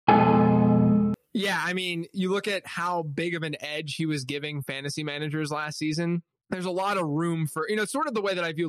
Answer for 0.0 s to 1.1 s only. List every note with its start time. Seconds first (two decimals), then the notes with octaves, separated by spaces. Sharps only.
0.09 F2 B2 G#3 A4 G#5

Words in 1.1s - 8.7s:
yeah, I mean, you look at how big of an edge he was giving fantasy managers last season. There's a lot of room for, you know, sort of the way that I view